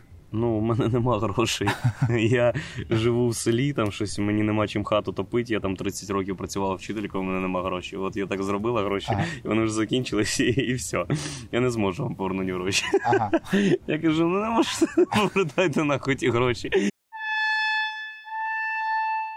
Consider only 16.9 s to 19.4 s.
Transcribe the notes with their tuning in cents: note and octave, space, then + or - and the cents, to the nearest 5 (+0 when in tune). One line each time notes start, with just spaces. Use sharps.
A5 -25
A5 +5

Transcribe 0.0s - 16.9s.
Ну, у мене нема грошей. Я живу в селі, там щось мені нема чим хату топити. Я там 30 років працювала вчителькою, у мене нема грошей. От я так зробила гроші, Ага. і вони вже закінчилися, і, і все. Я не зможу вам повернути гроші. Ага. Я кажу, ну не можете повертайте нахуй ті гроші.